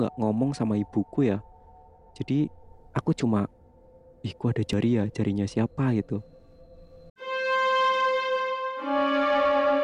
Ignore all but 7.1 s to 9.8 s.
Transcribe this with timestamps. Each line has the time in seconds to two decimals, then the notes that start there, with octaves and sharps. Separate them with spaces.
7.21 C5
8.81 C#4 D5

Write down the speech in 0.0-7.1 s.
nggak ngomong sama ibuku ya. Jadi aku cuma ih ada jari ya? Jarinya siapa? gitu.